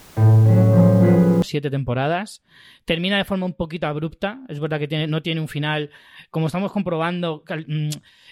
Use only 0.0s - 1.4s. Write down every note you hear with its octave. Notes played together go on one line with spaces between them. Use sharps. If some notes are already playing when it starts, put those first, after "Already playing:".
A2
F#3 C#4
F3
B3 F4 G#4 B4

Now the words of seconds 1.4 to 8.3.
siete temporadas. Termina de forma un poquito abrupta, es verdad que no tiene un final. Como estamos comprobando, mm,